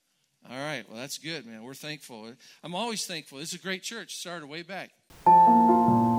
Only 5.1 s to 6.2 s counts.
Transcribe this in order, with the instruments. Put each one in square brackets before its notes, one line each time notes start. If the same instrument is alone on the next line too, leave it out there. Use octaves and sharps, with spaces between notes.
[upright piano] F3 [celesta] A5
[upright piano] A#3
F4
A#2